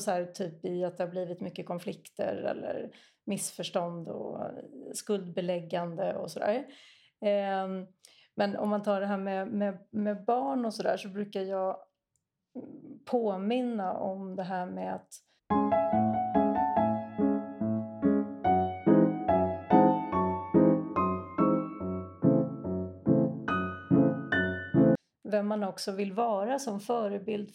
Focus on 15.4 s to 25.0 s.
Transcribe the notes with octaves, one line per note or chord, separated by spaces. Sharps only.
G#3 C#4 G#5 C6
E5 G#5
A2 F#5
F#5
G#3 C#4 E5 G#5
F#5 A5
A2 E5 G#5
G#3 C#4
A2
G#3 C#4
F#2 F#5
E3 G#3 C4 D#4
F#2 E5 G#5
E3 G#3 C4 D#4 F#5 A5
F#2 A5 C#6
E3 G#3 C4 D#4
F#2 C6 D#6
E3 G#3 C4 D#4 C#6 E6
F#2
C#3 E3 A3 C4
F#2
C#3 E3 A3 C4
F#2 D#6 F#6
C#3 E3 A3 C4
F#2 F#6 A6
C#3 E3 A3 C4